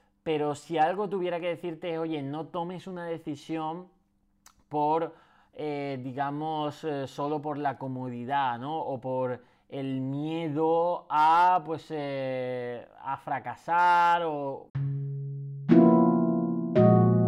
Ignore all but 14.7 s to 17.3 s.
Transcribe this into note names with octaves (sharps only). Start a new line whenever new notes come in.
C#3
F3 A#3 B3 C#4 E4 F4
A#2 F3 G#3 F#4 D#5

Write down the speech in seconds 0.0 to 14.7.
pero si algo tuviera que decirte, oye, no tomes una decisión por, eh, digamos, eh, solo por la comodidad, ¿no? O por el miedo a, pues, eh, a fracasar o...